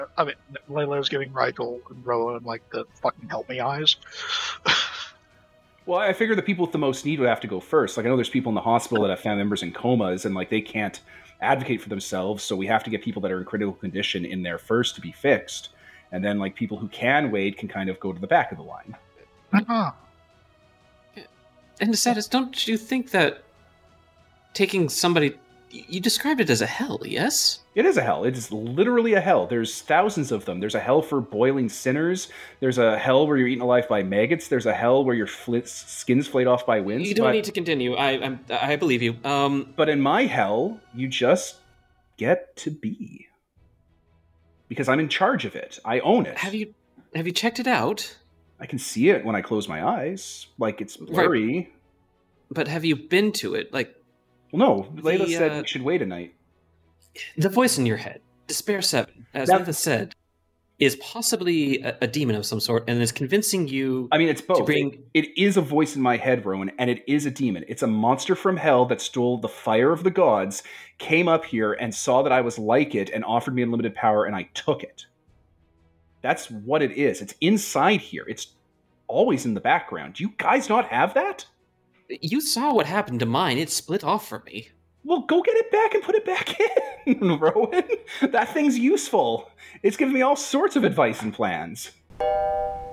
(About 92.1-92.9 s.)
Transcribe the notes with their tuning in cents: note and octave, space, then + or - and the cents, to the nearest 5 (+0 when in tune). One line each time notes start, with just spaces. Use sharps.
B4 +0 D#5 -40 G5 +0